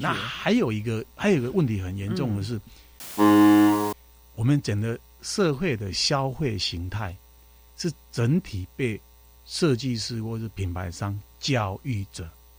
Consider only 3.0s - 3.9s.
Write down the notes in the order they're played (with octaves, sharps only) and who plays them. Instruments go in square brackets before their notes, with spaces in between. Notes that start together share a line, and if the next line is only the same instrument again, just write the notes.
[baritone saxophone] G#2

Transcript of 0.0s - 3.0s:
那还有一个还有一个问题很严重的是，